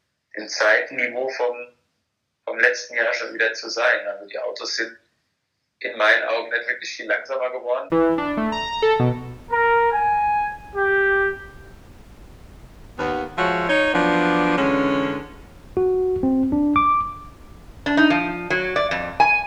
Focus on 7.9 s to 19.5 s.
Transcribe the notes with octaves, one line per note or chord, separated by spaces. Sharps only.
E3
D4
A3
A#5
A4
B2
A#4
G#5
G4
D#2 B3
F3 G#3 F#4 C#5 E5
D#4 C#5
F3 F#3 B3 D4
D3 E3 G#3 C#4
F#4
C4
D4
D6
D4
D#4
F3
F#3
D5
F2
G#5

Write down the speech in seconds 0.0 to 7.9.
dem Zeitniveau vom, vom letzten Jahr schon wieder zu sein. Also die Autos sind in meinen Augen nicht wirklich viel langsamer geworden.